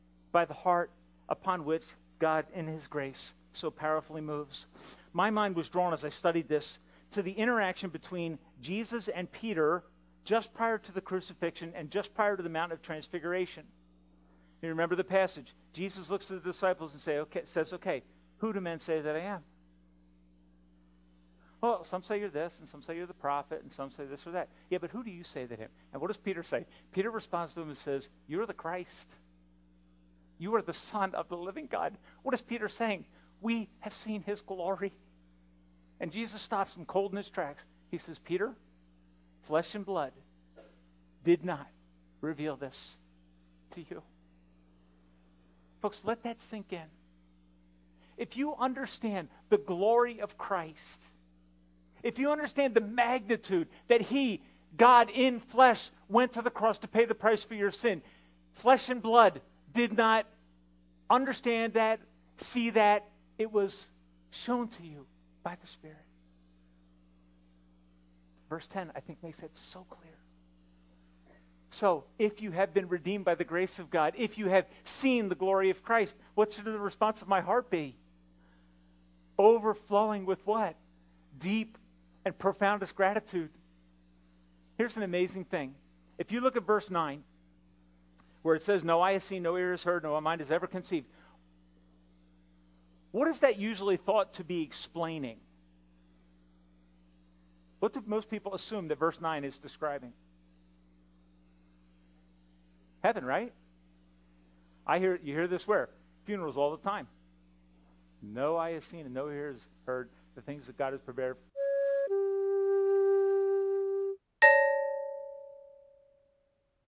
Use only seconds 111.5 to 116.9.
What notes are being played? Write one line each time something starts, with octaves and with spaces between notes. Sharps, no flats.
C#5
G4
C#5 D5 A5 A#6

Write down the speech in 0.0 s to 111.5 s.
by the heart upon which God, in his grace, so powerfully moves. My mind was drawn as I studied this to the interaction between Jesus and Peter just prior to the crucifixion and just prior to the Mount of Transfiguration. You remember the passage. Jesus looks at the disciples and say, okay, says, Okay, who do men say that I am? Well, some say you're this, and some say you're the prophet, and some say this or that. Yeah, but who do you say that am? And what does Peter say? Peter responds to him and says, You're the Christ. You are the Son of the living God. What is Peter saying? we have seen his glory. And Jesus stops him cold in his tracks. He says, Peter, flesh and blood did not reveal this to you. Folks, let that sink in. If you understand the glory of Christ, if you understand the magnitude that He, God in flesh, went to the cross to pay the price for your sin, flesh and blood did not understand that, see that, it was shown to you by the Spirit. Verse 10, I think, makes it so clear. So, if you have been redeemed by the grace of God, if you have seen the glory of Christ, what should the response of my heart be? Overflowing with what? Deep and profoundest gratitude. Here's an amazing thing. If you look at verse 9, where it says, No eye has seen, no ear has heard, no mind has ever conceived. What is that usually thought to be explaining? What do most people assume that verse 9 is describing? Heaven, right? I hear you hear this where? Funerals all the time. No eye has seen and no ear has heard the things that God has prepared